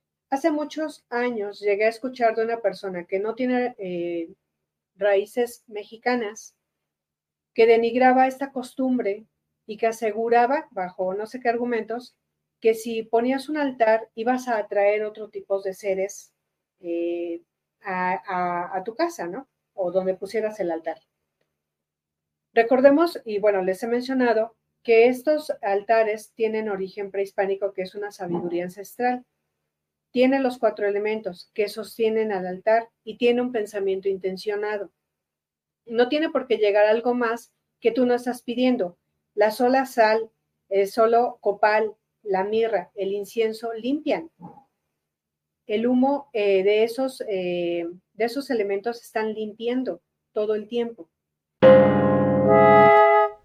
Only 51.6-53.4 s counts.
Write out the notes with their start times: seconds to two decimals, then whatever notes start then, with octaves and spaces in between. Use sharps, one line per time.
51.63 C#2 G2 G#3 C5
52.45 G#4 E5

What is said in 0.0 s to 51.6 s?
Hace muchos años llegué a escuchar de una persona que no tiene eh, raíces mexicanas, que denigraba esta costumbre y que aseguraba, bajo no sé qué argumentos, que si ponías un altar ibas a atraer otro tipo de seres eh, a, a tu casa, ¿no? O donde pusieras el altar. Recordemos, y bueno, les he mencionado, que estos altares tienen origen prehispánico, que es una sabiduría ancestral. Tiene los cuatro elementos que sostienen al altar y tiene un pensamiento intencionado. No tiene por qué llegar algo más que tú no estás pidiendo. La sola sal, el solo copal, la mirra, el incienso limpian. El humo eh, de, esos, eh, de esos elementos están limpiando todo el tiempo.